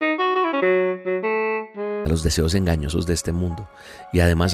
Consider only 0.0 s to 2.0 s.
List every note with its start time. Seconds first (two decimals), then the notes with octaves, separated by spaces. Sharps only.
0.01 D#4
0.19 F#4
0.35 F#4
0.44 E4
0.53 C#4
0.61 F#3
1.06 F#3
1.23 A3
1.76 G#3